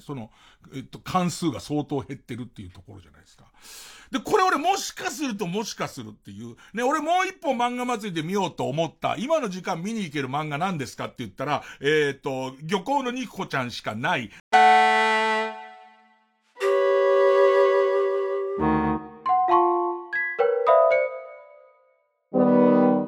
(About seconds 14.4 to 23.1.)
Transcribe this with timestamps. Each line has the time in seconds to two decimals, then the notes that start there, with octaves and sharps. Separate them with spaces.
14.53 A3 F#5
16.61 G4 B4 C#5
18.57 D2 D#3 F#4
19.26 F#5 C6
19.48 F4 F5 A5 C6 C#6
20.13 G#6 B6
20.39 A#4 B4 C#5 G5
20.67 C5 D5 E5 F5 B5 D#6
20.91 C5 D5 C#7
22.34 D#3 G3 B3